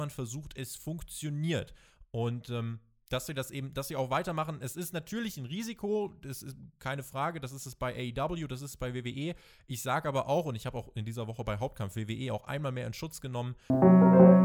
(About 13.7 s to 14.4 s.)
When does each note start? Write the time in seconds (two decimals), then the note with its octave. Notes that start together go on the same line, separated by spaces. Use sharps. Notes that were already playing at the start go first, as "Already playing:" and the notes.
Already playing: C3
13.82 F#3
14.01 C3 A#4
14.13 C5
14.19 F#3
14.26 C#5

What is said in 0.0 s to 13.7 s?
man versucht, es funktioniert. Und ähm, dass sie das eben, dass sie auch weitermachen. Es ist natürlich ein Risiko, das ist keine Frage, das ist es bei AEW, das ist es bei WWE. Ich sage aber auch, und ich habe auch in dieser Woche bei Hauptkampf WWE auch einmal mehr in Schutz genommen,